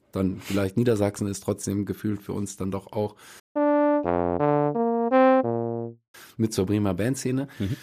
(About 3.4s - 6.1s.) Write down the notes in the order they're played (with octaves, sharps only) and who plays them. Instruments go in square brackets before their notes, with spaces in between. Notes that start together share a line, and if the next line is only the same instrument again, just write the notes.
[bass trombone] D4
F2
D3
A#3
C4
A#2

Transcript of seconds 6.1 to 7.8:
mit zur Bremer Bandszene.